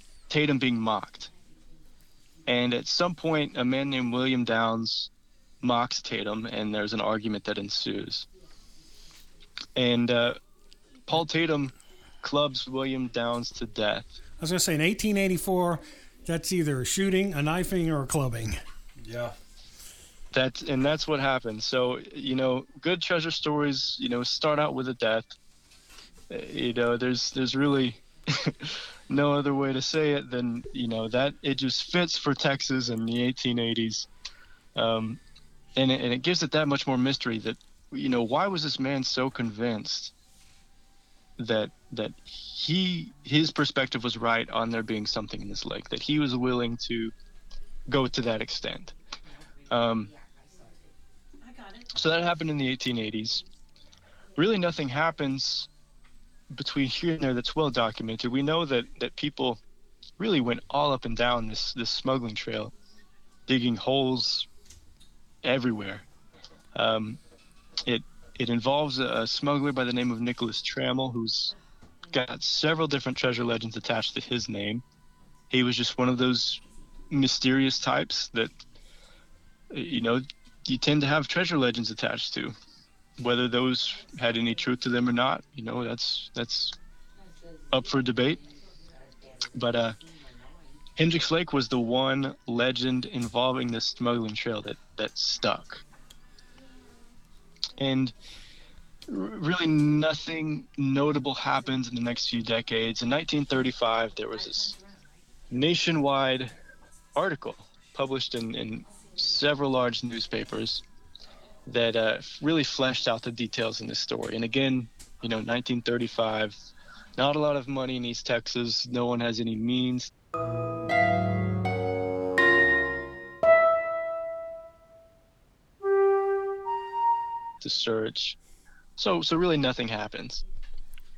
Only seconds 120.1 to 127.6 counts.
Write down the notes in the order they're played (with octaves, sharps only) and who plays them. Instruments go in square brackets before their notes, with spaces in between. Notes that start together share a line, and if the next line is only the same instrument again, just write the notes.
[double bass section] A#1 A#2 [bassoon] E3 [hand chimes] D#6
[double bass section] D2 G#2 F#3 [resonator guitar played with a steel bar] E5 F5
[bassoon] F#2 [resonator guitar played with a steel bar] F#5
[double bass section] C2 [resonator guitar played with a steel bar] F4 [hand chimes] A#6
[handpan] E5
[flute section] G4
A#5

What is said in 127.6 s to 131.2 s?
to search, so so really nothing happens.